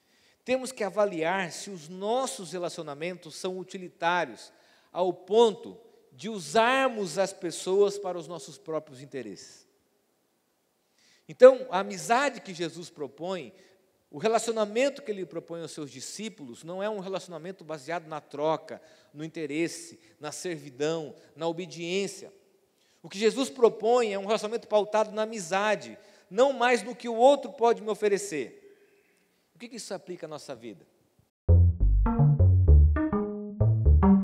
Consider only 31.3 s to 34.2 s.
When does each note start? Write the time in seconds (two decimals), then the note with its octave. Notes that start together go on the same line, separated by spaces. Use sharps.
31.49 F2
31.80 G1
32.06 A#3
32.19 D3
32.39 F#2
32.68 D2
32.96 D#4
33.13 G#3
33.61 A2
33.86 D2
34.03 G3